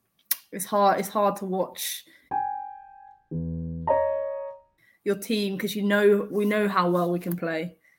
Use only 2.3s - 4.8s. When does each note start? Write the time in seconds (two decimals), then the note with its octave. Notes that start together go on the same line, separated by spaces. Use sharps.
2.31 G5 G#5
3.31 E2
3.87 C#5 D#5 A#5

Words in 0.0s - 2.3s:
it's hard. It's hard to watch